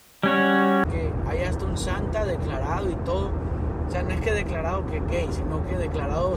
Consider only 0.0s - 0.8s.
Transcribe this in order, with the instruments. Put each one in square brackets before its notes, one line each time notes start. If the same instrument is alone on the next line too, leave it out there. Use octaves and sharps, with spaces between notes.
[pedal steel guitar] G3 C#4 F#4 C#5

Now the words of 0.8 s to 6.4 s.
que hay hasta un santa declarado y todo. O sea, no es que declarado que gay, sino que declarado